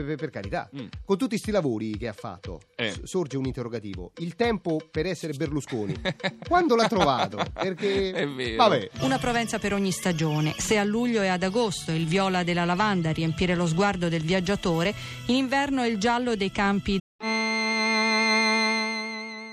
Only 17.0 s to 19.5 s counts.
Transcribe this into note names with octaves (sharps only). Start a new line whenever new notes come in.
A3 C7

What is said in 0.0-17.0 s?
per- per carità, Mm. con tutti questi lavori che ha fatto, Eh. sorge un interrogativo. Il tempo per essere Berlusconi, quando l'ha trovato? Perché, È vero. vabbè, Una Provenza per ogni stagione. Se a luglio e ad agosto il viola della lavanda riempire lo sguardo del viaggiatore, in inverno è il giallo dei campi